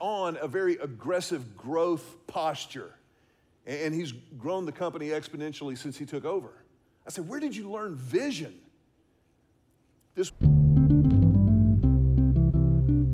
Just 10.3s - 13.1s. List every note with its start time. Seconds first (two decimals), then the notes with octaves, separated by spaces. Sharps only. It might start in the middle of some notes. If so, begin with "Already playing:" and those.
10.41 E1 D2 D3
10.76 C4
10.90 D4
11.04 C4
11.12 A1 G2 D3
11.22 E3
11.34 G3
11.47 A3
11.83 C2 C3 C4
12.18 C4
12.36 E3
12.53 C2 C3 E3
12.89 D4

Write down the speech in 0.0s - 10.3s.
on a very aggressive growth posture. And he's grown the company exponentially since he took over. I said, Where did you learn vision? This